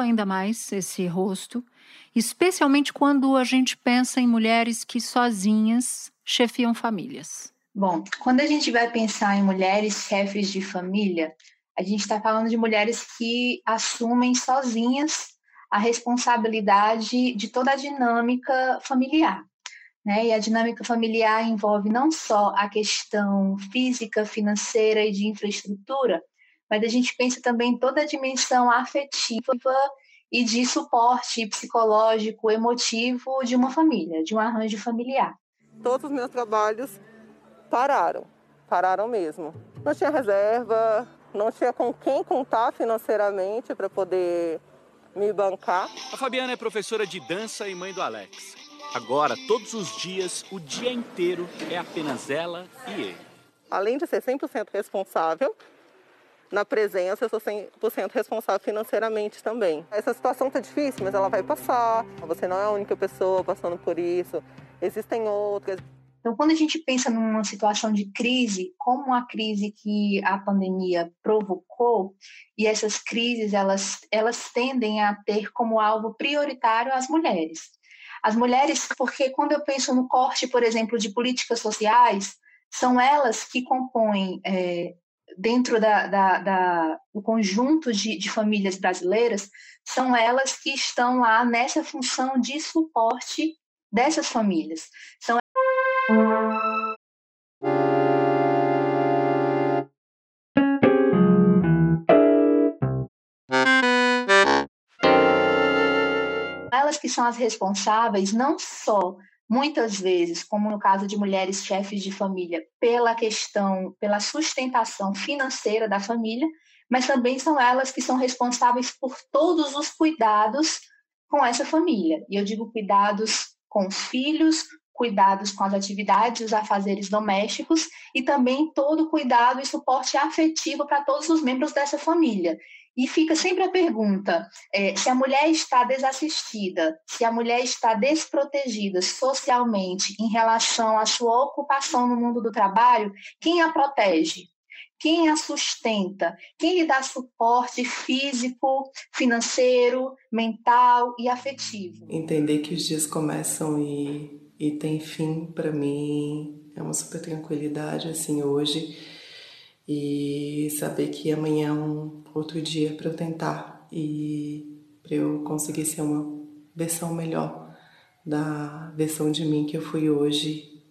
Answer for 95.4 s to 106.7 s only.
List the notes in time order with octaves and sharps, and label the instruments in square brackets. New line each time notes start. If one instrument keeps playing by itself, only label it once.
[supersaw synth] C5
A3
E6
[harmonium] C#3 D4 F4 G4 G#4 F5
[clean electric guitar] C#4
C4 C#4 G4 G#4 C5 C#5
C#2 F3 F#3 G#3
D#2 E3
D4 E4 G#4 A#4 D5 E5
C2
[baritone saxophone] C3
C4
B3
G3
C#2
[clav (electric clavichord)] F#2 D#3 C4 [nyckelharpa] C#4 F5 [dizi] A4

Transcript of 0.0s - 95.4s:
ainda mais esse rosto, especialmente quando a gente pensa em mulheres que sozinhas chefiam famílias. Bom, quando a gente vai pensar em mulheres chefes de família, a gente está falando de mulheres que assumem sozinhas a responsabilidade de toda a dinâmica familiar. Né? E a dinâmica familiar envolve não só a questão física, financeira e de infraestrutura, mas a gente pensa também toda a dimensão afetiva e de suporte psicológico, emotivo de uma família, de um arranjo familiar. Todos os meus trabalhos pararam, pararam mesmo. Não tinha reserva, não tinha com quem contar financeiramente para poder me bancar. A Fabiana é professora de dança e mãe do Alex. Agora, todos os dias, o dia inteiro, é apenas ela e ele. Além de ser 100% responsável, na presença eu sou 100% responsável financeiramente também. Essa situação está difícil, mas ela vai passar. Você não é a única pessoa passando por isso. Existem outras. Então, quando a gente pensa numa situação de crise, como a crise que a pandemia provocou, e essas crises elas, elas tendem a ter como alvo prioritário as mulheres. As mulheres, porque quando eu penso no corte, por exemplo, de políticas sociais, são elas que compõem, é, dentro da, da, da, do conjunto de, de famílias brasileiras, são elas que estão lá nessa função de suporte dessas famílias. São